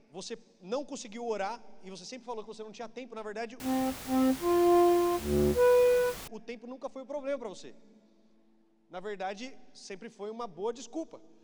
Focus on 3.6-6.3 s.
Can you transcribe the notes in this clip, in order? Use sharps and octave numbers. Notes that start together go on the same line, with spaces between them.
C4
C4
F4
D2
B4